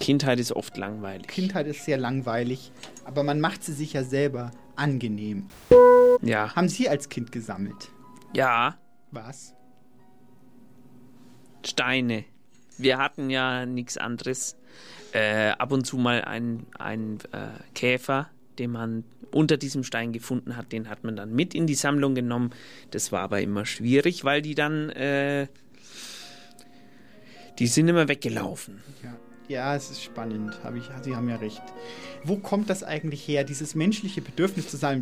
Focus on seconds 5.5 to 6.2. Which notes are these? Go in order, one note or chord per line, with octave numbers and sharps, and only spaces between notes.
B4